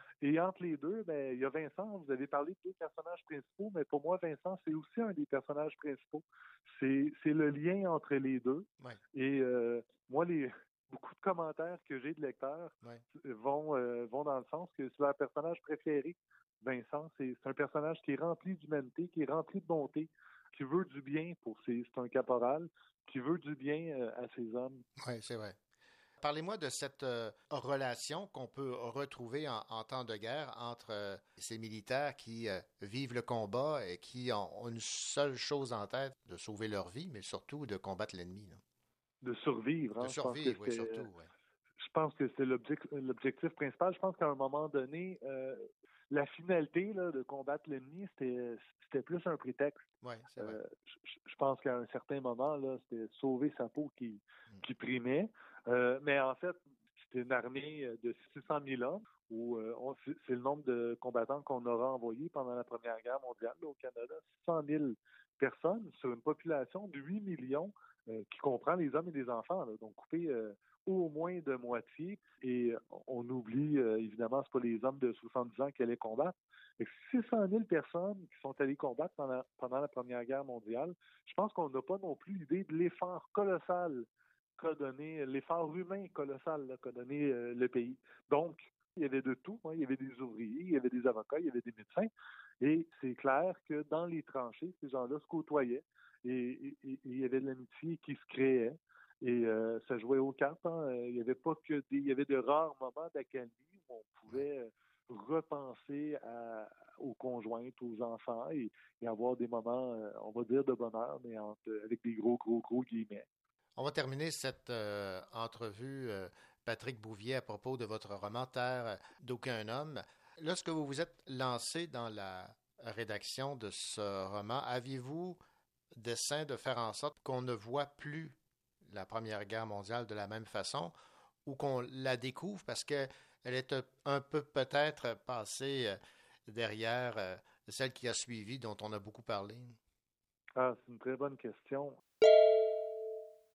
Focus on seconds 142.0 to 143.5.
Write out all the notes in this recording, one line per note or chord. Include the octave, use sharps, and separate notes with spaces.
A4 D#5 E5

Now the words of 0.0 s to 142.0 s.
Et entre les deux, ben, il y a Vincent, vous avez parlé de deux personnages principaux, mais pour moi, Vincent, c'est aussi un des personnages principaux. C'est c'est le lien entre les deux. Et euh, moi, les beaucoup de commentaires que j'ai de lecteurs vont, euh, vont dans le sens que c'est leur personnage préféré. Vincent, c'est un personnage qui est rempli d'humanité, qui est rempli de bonté, qui veut du bien pour ses. C'est un caporal, qui veut du bien euh, à ses hommes. Oui, c'est vrai. Parlez-moi de cette euh, relation qu'on peut retrouver en, en temps de guerre entre euh, ces militaires qui euh, vivent le combat et qui ont, ont une seule chose en tête, de sauver leur vie, mais surtout de combattre l'ennemi. De survivre. hein. De survivre, oui, surtout. ouais. je pense que c'est l'objectif, l'objectif principal. Je pense qu'à un moment donné, la finalité là, de combattre l'ennemi, c'était, plus un prétexte. Euh, je, pense qu'à un certain moment, c'était sauver sa peau qui, qui primait. Euh, mais en fait, c'était une armée de 600 000 hommes, où euh, c'est le nombre de combattants qu'on aura envoyés pendant la Première Guerre mondiale là, au Canada. 600 000 personnes sur une population de 8 millions euh, qui comprend les hommes et les enfants, là, donc coupé euh, au moins de moitié. Et on oublie, euh, évidemment, c'est pas les hommes de 70 ans qui allaient combattre. Que 600 000 personnes qui sont allées combattre pendant, pendant la Première Guerre mondiale, je pense qu'on n'a pas non plus idée de l'effort colossal qu'a donné, l'effort humain colossal qu'a donné euh, le pays. Donc, il y avait de tout. hein. Il y avait des ouvriers, il y avait des avocats, il y avait des médecins. Et c'est clair que dans les tranchées, ces gens-là se côtoyaient et, et- et il y avait de l'amitié qui se créait. Et euh, ça jouait aux cartes. hein. Euh, Il y avait pas que des, il y avait de rares moments d'accalmie où on pouvait euh, repenser à- aux conjointes, aux enfants et, avoir des moments, on va dire de bonheur, mais avec des gros, gros, gros guillemets. On va terminer cette entrevue, Patrick Bouvier, à propos de votre roman Terre d'aucun homme. Lorsque vous vous êtes lancé dans la rédaction de ce roman, aviez-vous dessein de faire en sorte qu'on ne voit plus la Première Guerre mondiale de la même façon ou qu'on la découvre parce qu'elle est un peu peut-être passée euh, derrière euh, celle qui a suivi, dont on a beaucoup parlé? Ah, c'est une très bonne question.